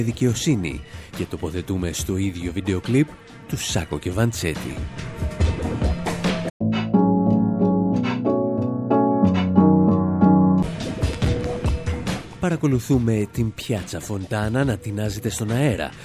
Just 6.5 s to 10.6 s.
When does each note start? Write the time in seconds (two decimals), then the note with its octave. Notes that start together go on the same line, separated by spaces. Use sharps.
6.60 A1
6.94 G#2 F#3 C#4
7.26 A1
7.59 G#2 F#3 C#4
7.92 B2
8.25 A3 C#4 F#4 C#5
8.57 B2
8.90 A3 C#4 F#4 C#5
9.23 F#2
9.56 D#3 F#3 C#4
9.88 F#2
10.21 D#3 F#3 C#4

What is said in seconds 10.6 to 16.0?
Παρακολουθούμε την πιάτσα Φοντάνα να τεινάζεται στον αέρα